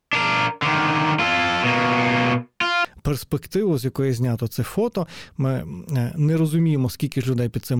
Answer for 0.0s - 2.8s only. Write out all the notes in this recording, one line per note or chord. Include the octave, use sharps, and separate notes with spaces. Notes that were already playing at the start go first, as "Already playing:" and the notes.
D4 A#4
D3 D#3
F4 A4
B2 A#3
F4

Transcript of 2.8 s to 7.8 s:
перспективу, з якої знято це фото, ми е, не розуміємо, скільки ж людей під цим